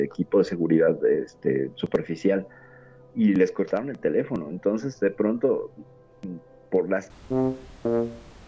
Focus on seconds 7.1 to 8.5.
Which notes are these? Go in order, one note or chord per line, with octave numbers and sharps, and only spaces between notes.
C3
A#2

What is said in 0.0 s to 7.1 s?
equipo de seguridad este, superficial y les cortaron el teléfono. Entonces, de pronto, por las